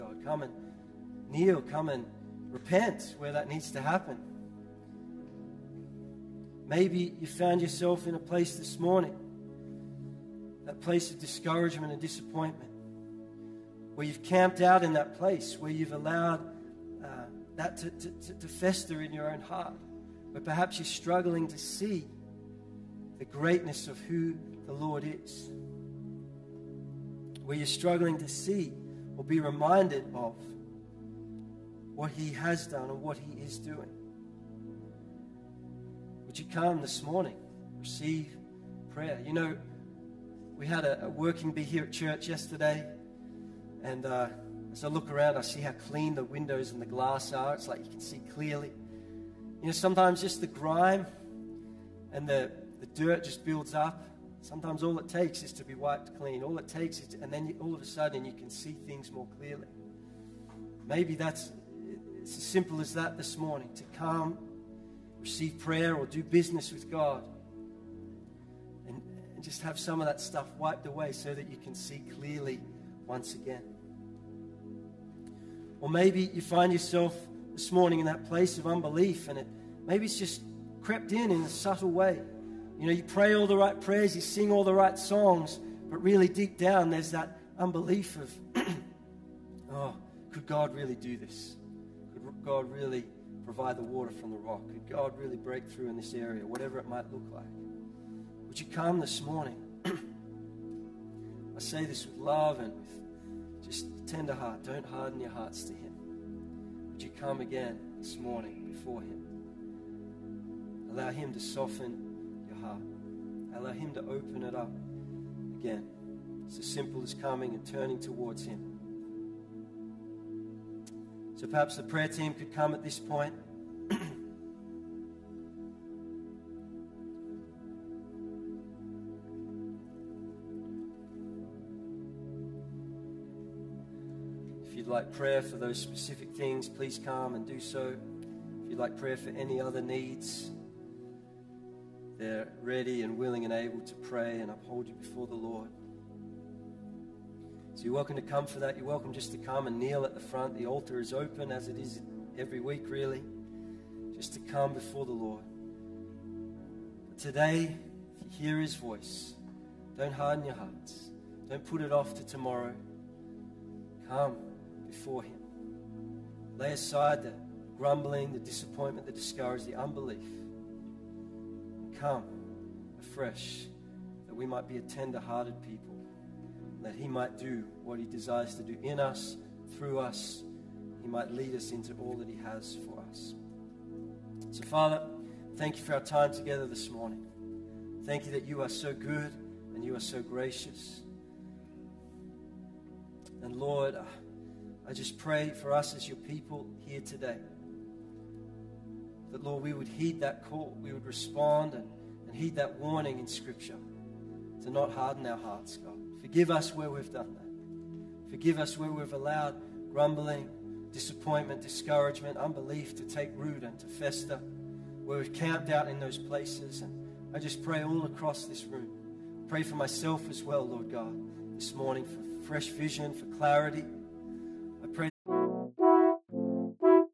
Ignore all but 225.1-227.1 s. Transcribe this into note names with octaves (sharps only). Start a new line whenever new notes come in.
B2 F#3 A3 E4 F#4
E4 F#4
A2 F3 A3 C4
E4 F#4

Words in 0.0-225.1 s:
God. Come and kneel. Come and repent where that needs to happen. Maybe you found yourself in a place this morning, that place of discouragement and disappointment, where you've camped out in that place, where you've allowed uh, that to, to, to fester in your own heart, where perhaps you're struggling to see the greatness of who the Lord is, where you're struggling to see or be reminded of what He has done and what He is doing. Would you come this morning, receive prayer? You know, we had a, a working bee here at church yesterday, and uh, as I look around, I see how clean the windows and the glass are. It's like you can see clearly. You know, sometimes just the grime and the, the dirt just builds up. Sometimes all it takes is to be wiped clean. All it takes is, to, and then you, all of a sudden you can see things more clearly. Maybe that's it's as simple as that this morning to come, receive prayer, or do business with God, and, and just have some of that stuff wiped away so that you can see clearly once again. Or maybe you find yourself this morning in that place of unbelief and it maybe it's just crept in in a subtle way. You know, you pray all the right prayers, you sing all the right songs, but really deep down there's that unbelief of, oh, could God really do this? God really provide the water from the rock? Could God really break through in this area, whatever it might look like? Would you come this morning? I say this with love and with just tender heart. Don't harden your hearts to Him. Would you come again this morning before Him? Allow Him to soften your heart. Allow Him to open it up again. It's as simple as coming and turning towards Him. So perhaps the prayer team could come at this point. if you'd like prayer for those specific things, please come and do so. If you'd like prayer for any other needs, they're ready and willing and able to pray and uphold you before the Lord. So you're welcome to come for that. You're welcome just to come and kneel at the front. The altar is open as it is every week, really, just to come before the Lord. But today, if you hear His voice, don't harden your hearts. Don't put it off to tomorrow. Come before Him. Lay aside the grumbling, the disappointment, the discouragement, the unbelief. Come afresh that we might be a tender hearted people. That He might do what He desires to do in us, through us. He might lead us into all that He has for us. So, Father, thank you for our time together this morning. Thank you that you are so good and you are so gracious. And Lord, uh, I just pray for us as your people here today that, Lord, we would heed that call, we would respond and, and heed that warning in Scripture to not harden our hearts, God. Forgive us where we've done that. Forgive us where we've allowed grumbling, disappointment, discouragement, unbelief to take root and to fester, where we've camped out in those places. And I just pray all across this room. Pray for myself as well, Lord God, this morning for fresh vision, for clarity. I pray